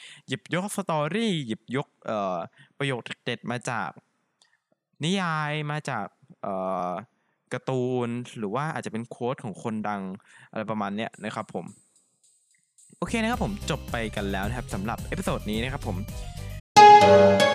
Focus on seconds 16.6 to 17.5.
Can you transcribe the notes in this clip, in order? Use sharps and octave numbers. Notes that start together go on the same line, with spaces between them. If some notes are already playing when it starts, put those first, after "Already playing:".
G#4
G2
C#5